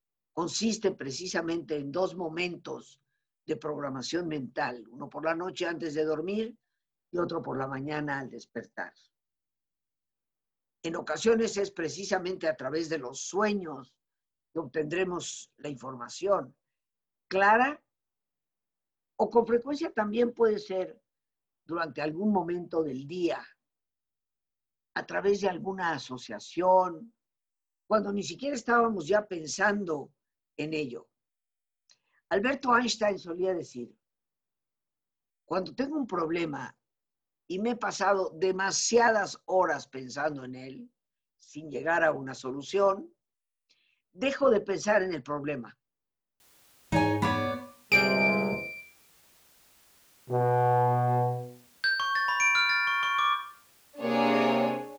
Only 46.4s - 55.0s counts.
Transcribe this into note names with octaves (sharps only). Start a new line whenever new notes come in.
G#2 D#4 C#5 G#5
B3 C#5 D5 B5
G1 C3 G3 G#3 C4 G#4 D7
B2
G6
C#6
A6
B5
D7
F6
A6
C#6
C#6
D6
C3 A#3 C4 D4 G#4 C#5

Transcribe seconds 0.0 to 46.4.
consiste precisamente en dos momentos de programación mental, uno por la noche antes de dormir y otro por la mañana al despertar. En ocasiones es precisamente a través de los sueños que obtendremos la información clara o con frecuencia también puede ser durante algún momento del día, a través de alguna asociación, cuando ni siquiera estábamos ya pensando en ello. Alberto Einstein solía decir, cuando tengo un problema y me he pasado demasiadas horas pensando en él, sin llegar a una solución, dejo de pensar en el problema